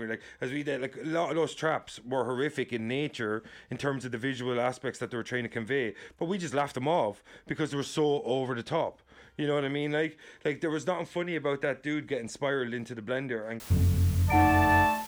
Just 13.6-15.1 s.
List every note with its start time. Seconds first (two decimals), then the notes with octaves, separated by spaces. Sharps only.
13.71 F#1 F2
14.30 A3 D#4 D5 F#5 A5 D7